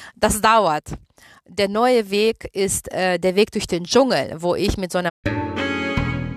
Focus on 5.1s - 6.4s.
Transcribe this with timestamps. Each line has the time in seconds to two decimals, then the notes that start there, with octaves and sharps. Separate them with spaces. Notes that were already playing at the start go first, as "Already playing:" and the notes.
5.26 F#2 A2 F#3 D4
5.56 C#4 G#4
5.97 E1 B3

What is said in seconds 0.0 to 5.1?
das dauert der neue Weg ist äh, der Weg durch den Dschungel, wo ich mit so einer